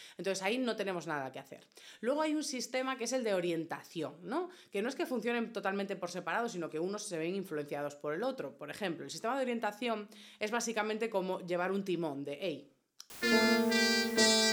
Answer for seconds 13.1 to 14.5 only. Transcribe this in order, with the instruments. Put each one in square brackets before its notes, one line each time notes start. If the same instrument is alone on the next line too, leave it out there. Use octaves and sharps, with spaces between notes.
[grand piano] A#3 [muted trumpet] F4
[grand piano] A3
A#3
[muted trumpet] G4
[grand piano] A3 [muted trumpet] G4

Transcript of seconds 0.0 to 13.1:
Entonces ahí no tenemos nada que hacer. Luego hay un sistema que es el de orientación, ¿no? Que no es que funcionen totalmente por separado, sino que unos se ven influenciados por el otro. Por ejemplo, el sistema de orientación es básicamente como llevar un timón de, hey,